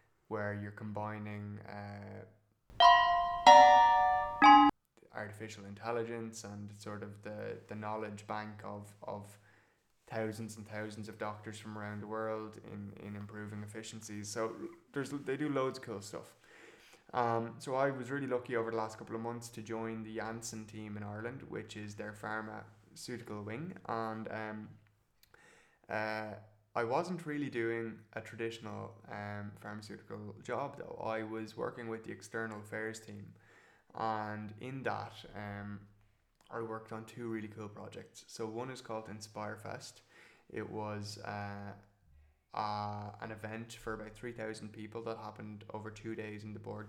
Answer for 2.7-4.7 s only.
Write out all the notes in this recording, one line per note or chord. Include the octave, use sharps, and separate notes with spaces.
F5 B5 C6
D5 F#5 A#5
D4 G#5 C6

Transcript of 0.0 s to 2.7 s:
where you're combining uh,